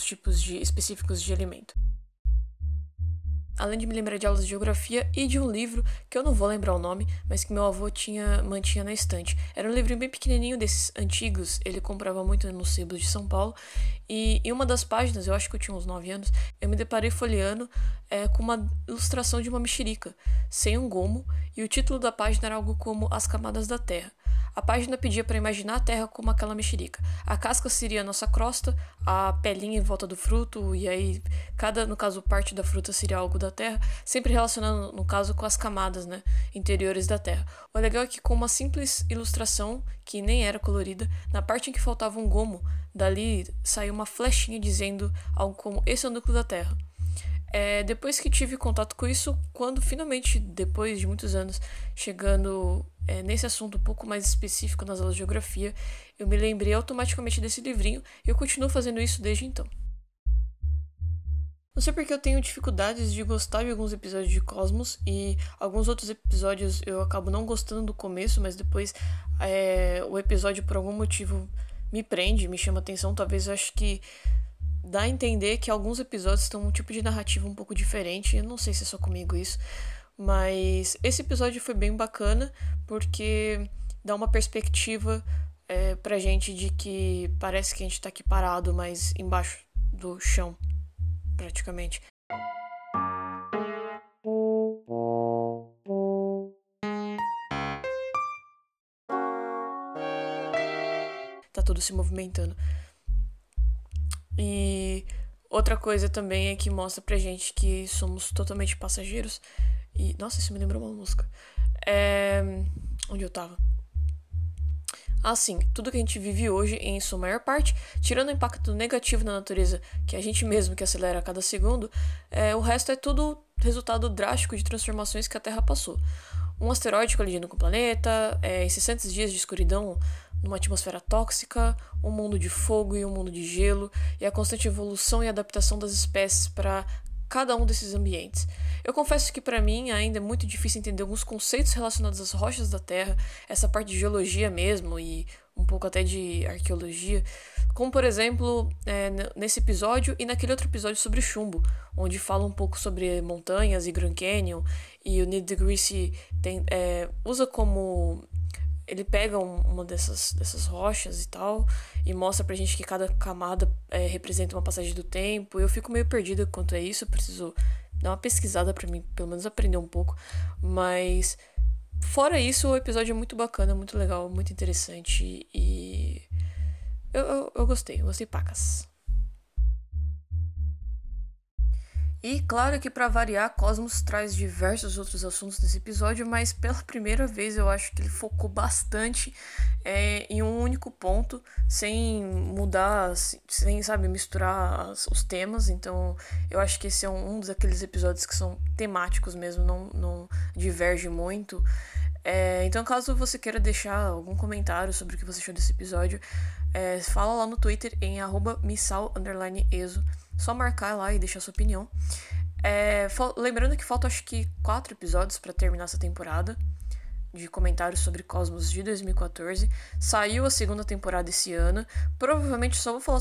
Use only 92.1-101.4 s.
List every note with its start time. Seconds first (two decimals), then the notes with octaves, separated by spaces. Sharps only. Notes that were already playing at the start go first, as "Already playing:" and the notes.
92.30 F5 B5
92.94 F#2 D6
93.53 G#3 A3
94.26 A3
94.90 A#2
95.88 G3
96.83 G#3
97.18 A#5
97.51 C#2
97.84 C5
98.14 D6
99.09 A#3 C#4 F#4
99.96 D#3 C#5 G5
100.53 G4 E5 F5 B6